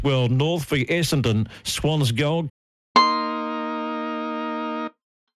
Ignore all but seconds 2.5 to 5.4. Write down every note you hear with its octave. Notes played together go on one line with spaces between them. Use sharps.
A#3 D#4 C6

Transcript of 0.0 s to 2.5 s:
well. North v Essendon, Swans Gold